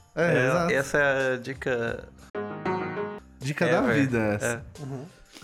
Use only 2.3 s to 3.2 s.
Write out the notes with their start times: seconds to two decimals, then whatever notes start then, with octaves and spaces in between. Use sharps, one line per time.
2.35 G#2 G#3
2.50 D#3
2.65 G#2 F#3
2.81 D#3
2.96 G#3